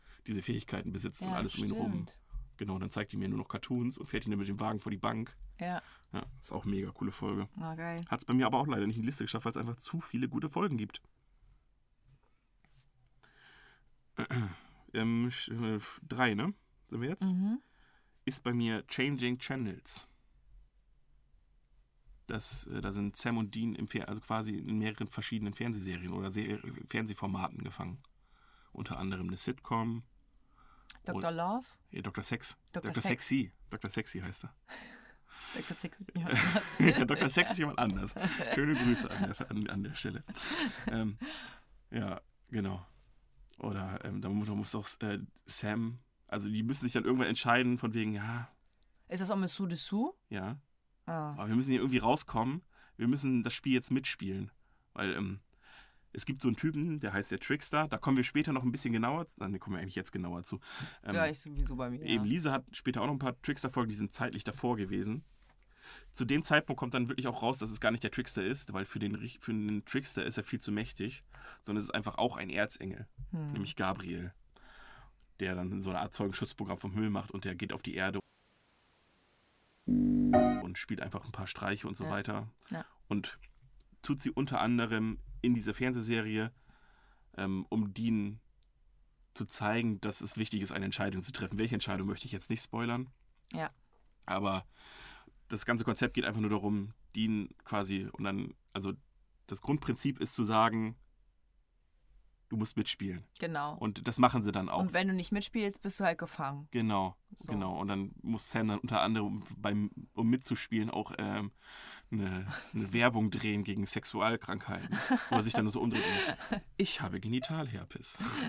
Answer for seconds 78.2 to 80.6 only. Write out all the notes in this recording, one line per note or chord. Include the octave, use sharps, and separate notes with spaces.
G1
F4 D#5 F#5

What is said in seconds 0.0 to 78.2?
diese Fähigkeiten besitzt und Ja, alles um ihn rum. Genau, dann zeigt hij mir nur noch Cartoons und fährt ihn dann mit dem Wagen vor die Bank. Ja, Ja, ist auch eine mega coole Folge. na geil. Hat es bei mir aber auch leider nicht in die Liste geschafft, weil es einfach zu viele gute Folgen gibt. Ähm, äh, drei, ne? Sind wir jetzt? Ist bei mir Changing Channels. Das, äh, da sind Sam und Dean im Fer also quasi in mehreren verschiedenen Fernsehserien oder Ser Fernsehformaten gefangen. Unter anderem eine Sitcom, Dr. Love? ja, Dr. Sex, Dr. Dr. Sex. Sexy, Dr. Sexy heißt er. Dr. Sex. Ja, Dr. Sex ist jemand anders. Schöne Grüße an der, an, an der Stelle. Ähm, ja, genau. Oder ähm, da muss, auch äh, Sam, also die müssen sich dann irgendwann entscheiden, von wegen, ja, Ist das auch mit Sue Dessous? ja, Ah. aber wir müssen hier irgendwie rauskommen. Wir müssen das Spiel jetzt mitspielen. Weil ähm, es gibt so einen Typen, der heißt der Trickster. Da kommen wir später noch ein bisschen genauer zu. Dann kommen wir eigentlich jetzt genauer zu. Ähm, Ja, ich sowieso bei mir. Eben. Lisa hat später auch noch ein paar Trickster-Folgen, die sind zeitlich davor gewesen. Zu dem Zeitpunkt kommt dann wirklich auch raus, dass es gar nicht der Trickster ist, weil für den, für den Trickster ist er viel zu mächtig, sondern es ist einfach auch ein Erzengel, nämlich Gabriel, der dann so eine Art Zeugenschutzprogramm vom Himmel macht und der geht auf die Erde